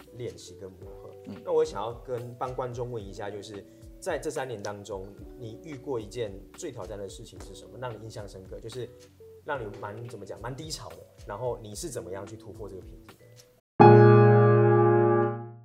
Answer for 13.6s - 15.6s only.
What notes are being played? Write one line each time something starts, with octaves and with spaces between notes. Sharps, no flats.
A#2 G#3 G#5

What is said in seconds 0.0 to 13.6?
练习跟磨合。嗯，那我想要跟帮观众问一下，就是在这三年当中，你遇过一件最挑战的事情是什么，让你印象深刻？就是。让你蛮怎么讲，蛮低潮的。然后你是怎么样去突破这个瓶颈的？